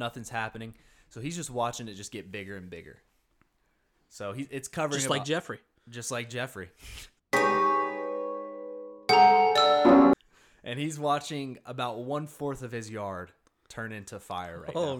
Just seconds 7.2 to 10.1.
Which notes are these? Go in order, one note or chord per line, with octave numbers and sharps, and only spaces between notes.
G#3 D#4 G4 B4 C#5 B6
G#3 A4 C5 F#5 A#5
D4 D5 E6
F#3 G3 B3 C#4 F4